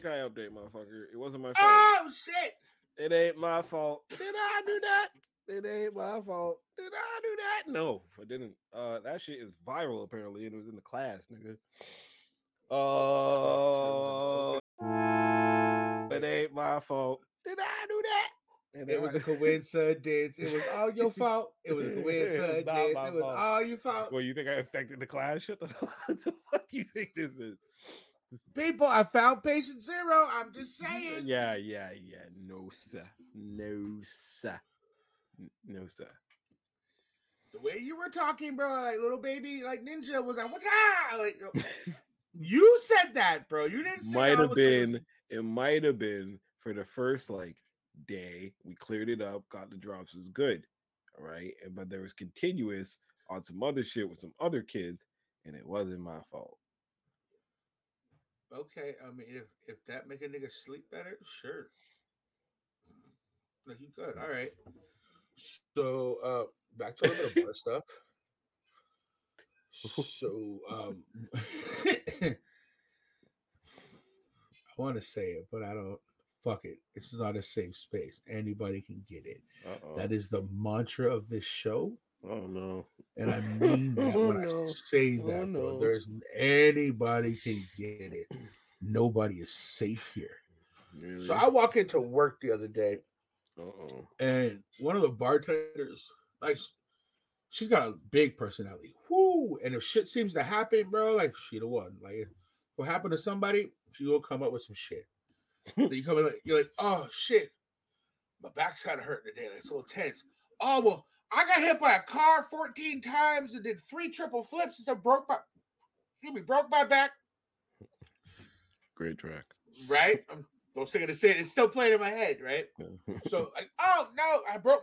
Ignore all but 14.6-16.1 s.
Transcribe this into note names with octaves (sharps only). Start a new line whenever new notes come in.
A2 E4 F4 A4 G#5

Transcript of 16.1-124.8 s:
it ain't my fault. Did I do that? And It was a coincidence. It was all your fault. It was a coincidence. not It was all your fault. Well, you think I affected the class? Shut the what the fuck you think this is? People, I found patient zero. I'm just saying. Yeah, yeah, yeah. No, sir. No, sir. No, sir. The way you were talking, bro, like little baby, like ninja was like, what's that? Like, you said that, bro. You didn't say might have been it might have been for the first like day we cleared it up got the drops was good all right but there was continuous on some other shit with some other kids and it wasn't my fault Okay, I mean, if, if that make a nigga sleep better, sure. No, you good. All right. So uh back to a little bit of bar stuff. So um I want to say it, but I don't fuck it. It's not a safe space. Anybody can get it. Uh-oh. That is the mantra of this show. Oh no And I mean that Oh, when no. I say Oh, that, bro. no. There's anybody can get it. Nobody is safe here. really? So I walk into work the other day, uh-oh and one of the bartenders, like, she's got a big personality. Whoo! And if shit seems to happen, bro, like she the one. Like, if what happened to somebody, she will come up with some shit. you come in, like, you're like, oh shit, my back's kind of hurting today. Like, it's a little tense. Oh well, I got hit by a car 14 times and did three triple flips and stuff. Broke my, excuse me, broke my back. great track Right? Um, don't say to say it. It's still playing in my head, right? So like, oh no, I broke